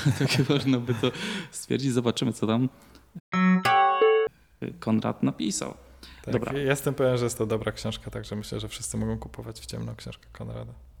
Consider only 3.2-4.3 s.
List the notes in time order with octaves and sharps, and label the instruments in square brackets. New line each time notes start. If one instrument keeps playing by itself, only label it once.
[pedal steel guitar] F#3 [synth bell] E6
[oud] G4 [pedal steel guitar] C#5 F#5
[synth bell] A4